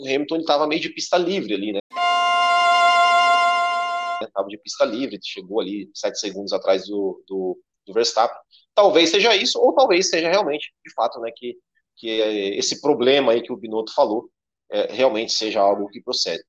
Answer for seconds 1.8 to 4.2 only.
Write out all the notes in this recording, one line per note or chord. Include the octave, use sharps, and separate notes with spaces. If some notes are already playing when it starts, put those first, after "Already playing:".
F5 C6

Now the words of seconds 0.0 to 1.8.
o Hamilton estava meio de pista livre ali, né?